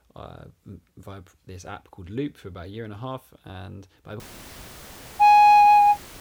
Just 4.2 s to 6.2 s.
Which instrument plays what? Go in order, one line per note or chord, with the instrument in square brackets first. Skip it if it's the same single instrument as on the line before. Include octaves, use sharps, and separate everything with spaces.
[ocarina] G#5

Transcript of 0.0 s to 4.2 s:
uh, via this app called Loop for about a year and a half, and but I've